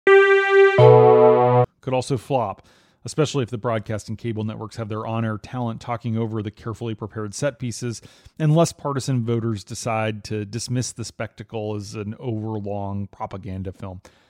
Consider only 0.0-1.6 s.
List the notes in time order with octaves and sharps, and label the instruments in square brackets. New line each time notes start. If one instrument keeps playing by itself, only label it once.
[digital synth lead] G4
[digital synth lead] B2 [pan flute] A4